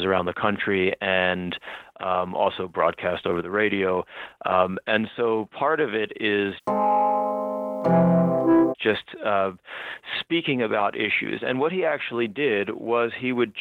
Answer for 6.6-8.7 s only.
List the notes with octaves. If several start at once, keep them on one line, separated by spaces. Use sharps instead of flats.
G#3 C4 A4
C3 E3 F3
E4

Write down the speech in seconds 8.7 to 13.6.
just uh, speaking about issues. And what he actually did was he would